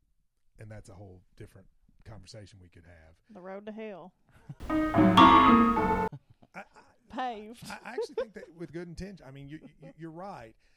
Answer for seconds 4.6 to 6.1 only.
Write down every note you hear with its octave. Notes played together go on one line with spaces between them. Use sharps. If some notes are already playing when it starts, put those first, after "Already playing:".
D#4
A1 F#3
F2 E4 A#5 C#6 D6
A#3 D#6
F#1 A4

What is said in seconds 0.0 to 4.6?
And that's a whole different conversation we could have. The road to hell.